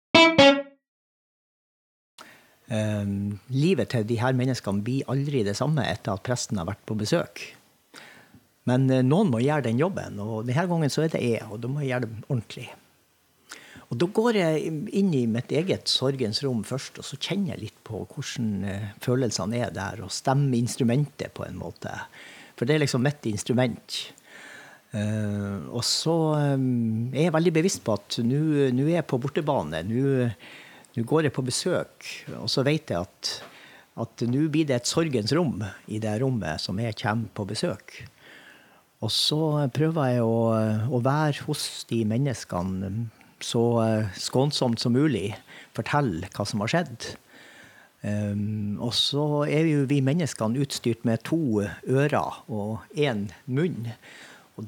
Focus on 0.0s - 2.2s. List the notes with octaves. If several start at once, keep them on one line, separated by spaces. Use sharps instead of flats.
E4
C#4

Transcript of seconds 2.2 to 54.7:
um, livet til de her menneskene blir aldri det samme etter at presten har vært på besøk. Men uh, noen må gjøre den jobben, og denne gangen så er det jeg, og da må jeg gjøre det ordentlig. Og da går jeg inn i mitt eget sorgens rom først, og så kjenner jeg litt på hvordan uh, følelsene er der, og stemmer instrumentet på en måte. For det er liksom mitt instrument. Uh, og så um, er jeg veldig bevisst på at nå er jeg på bortebane. Nå går jeg på besøk, og så vet jeg at nå blir det et sorgens rom i det rommet som jeg kommer på besøk. Og så prøver jeg å, å være hos de menneskene så skånsomt som mulig. Fortelle hva som har skjedd. Um, og så er jo vi menneskene utstyrt med to ører og én munn. Og